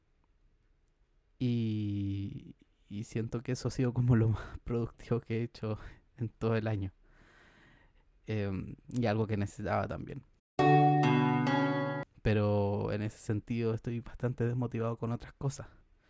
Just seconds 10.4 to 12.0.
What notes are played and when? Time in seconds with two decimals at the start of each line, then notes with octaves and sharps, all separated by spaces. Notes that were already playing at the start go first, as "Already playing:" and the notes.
10.59 D3 F#4
11.03 B2
11.47 C#4